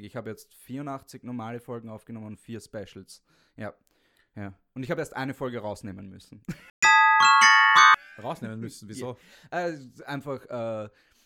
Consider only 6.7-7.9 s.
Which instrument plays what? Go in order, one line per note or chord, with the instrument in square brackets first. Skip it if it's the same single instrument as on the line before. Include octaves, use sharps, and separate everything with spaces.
[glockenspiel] A5 D#6 G#6 B6 D#7
C#6 F6 E7
A6 A#6 C7 C#7 F#7
C6 D6 D#6 F#6 G6 C#7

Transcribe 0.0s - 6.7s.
Ich habe jetzt 84 normale Folgen aufgenommen und vier Specials. Ja. Ja. Und ich habe erst eine Folge rausnehmen müssen.